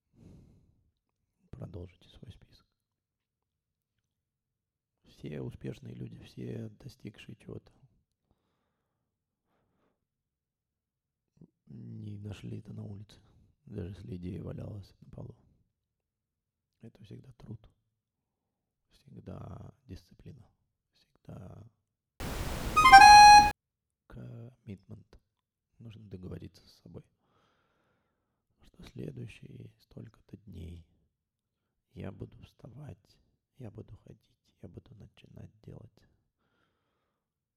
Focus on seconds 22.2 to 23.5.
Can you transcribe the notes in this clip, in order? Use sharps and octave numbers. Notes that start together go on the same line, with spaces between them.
D#6
C6
G5
G#5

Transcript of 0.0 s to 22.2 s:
продолжите свой список. Все успешные люди, все достигшие чего-то, не нашли это на улице, даже если идея валялась на полу. Это всегда труд, всегда дисциплина, всегда